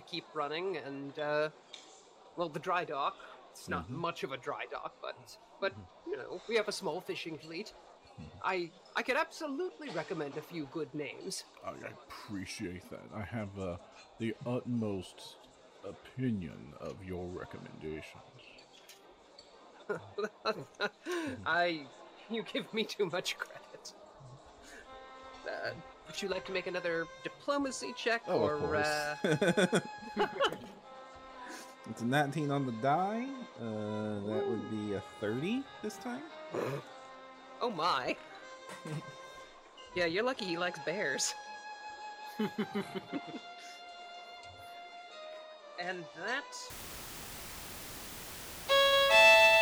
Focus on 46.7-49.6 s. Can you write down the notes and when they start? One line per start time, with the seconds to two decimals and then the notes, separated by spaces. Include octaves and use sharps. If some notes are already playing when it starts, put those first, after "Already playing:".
48.69 C#5
49.09 E5 A5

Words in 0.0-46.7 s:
keep running, and uh, well, the dry dock. It's not much of a dry dock, but but you know, we have a small fishing fleet. I I could absolutely recommend a few good names. I appreciate that. I have uh, the utmost opinion of your recommendations. I you give me too much credit. Uh, would you like to make another diplomacy check, Oh, or of course. uh, it's a 19 on the die. Uh, that would be a 30 this time. oh my? yeah, you're lucky he likes bears. and that